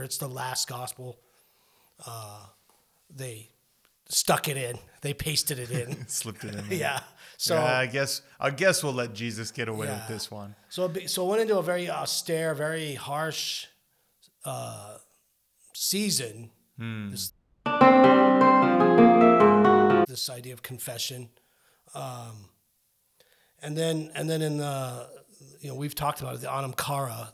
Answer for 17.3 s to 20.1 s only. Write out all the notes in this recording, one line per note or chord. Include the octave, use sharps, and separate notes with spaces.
D4
C4
G3
C5
F3
G#4
A#3
E5
G#2
F#4
F3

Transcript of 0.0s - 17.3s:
it's the last Gospel. Uh, they stuck it in. They pasted it in. Slipped it in. yeah. So Yeah, I guess I guess we'll let Jesus get away Yeah. with this one. So be, so it went into a very austere, very harsh uh, season. This